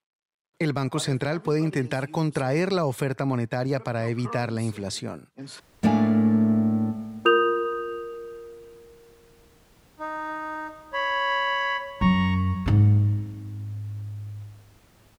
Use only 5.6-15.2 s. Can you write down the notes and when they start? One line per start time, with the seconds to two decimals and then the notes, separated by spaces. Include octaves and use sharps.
5.83 A2 A3 A#3 D4 F5 G#5
7.25 F4 A#4 D#6 G6 F7
9.99 D#4
10.93 C#5 B5
12.01 F#2 A#5 C#6
12.66 G#2 C4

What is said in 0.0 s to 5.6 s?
El Banco Central puede intentar contraer la oferta monetaria para evitar la inflación.